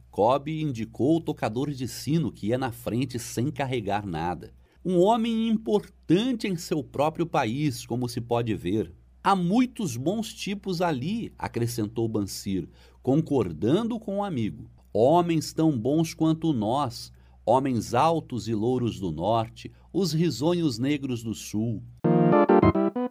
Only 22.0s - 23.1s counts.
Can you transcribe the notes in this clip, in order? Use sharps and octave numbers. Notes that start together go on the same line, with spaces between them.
D#3 F3 A#3
G#3 D4 F4 A4 D5
G3 A#3 D4 F4 G4 A4
D#2 G#2 F#3 D#4 E4 C6
G3 E4
B3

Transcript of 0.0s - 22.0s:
Cobb indicou o tocador de sino que ia na frente sem carregar nada um homem importante em seu próprio país, como se pode ver. Há muitos bons tipos ali, acrescentou Bansir, concordando com o amigo. Homens tão bons quanto nós, homens altos e louros do norte, os risonhos negros do sul,